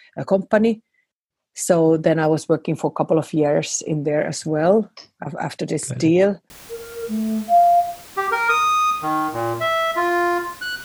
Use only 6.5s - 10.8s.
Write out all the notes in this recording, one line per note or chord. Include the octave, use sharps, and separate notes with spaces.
A#4
A3
F5
G4
A#4
D#6
D#3
A#2
E5
F4
F#6